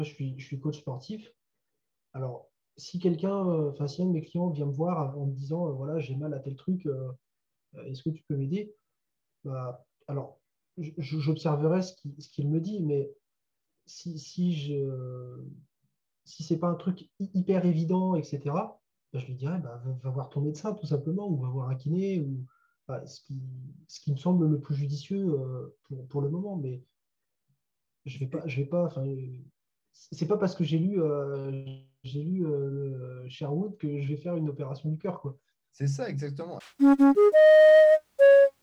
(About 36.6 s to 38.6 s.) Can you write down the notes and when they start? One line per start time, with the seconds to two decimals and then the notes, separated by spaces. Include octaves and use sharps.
36.80 C#4
36.99 C#4
37.16 G#4
37.33 D#5
38.20 C#5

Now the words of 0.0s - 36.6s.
je suis, je suis coach sportif. Alors, si quelqu'un, enfin, si un de mes clients vient me voir en me disant, voilà, j'ai mal à tel truc, est-ce que tu peux m'aider? Bah, Alors, j'observerai ce qu'il me dit, mais si, si je si pas un truc hyper évident, etc., bah, je lui dirais bah, va, voir ton médecin tout simplement, ou va voir un kiné, ou bah, ce, qui, ce qui me semble le plus judicieux euh, pour, pour, le moment. Mais je vais pas, je vais pas, enfin, c'est pas parce que j'ai lu, euh, j'ai lu euh, Sherwood que je vais faire une opération du cœur, quoi. C'est ça, exactement.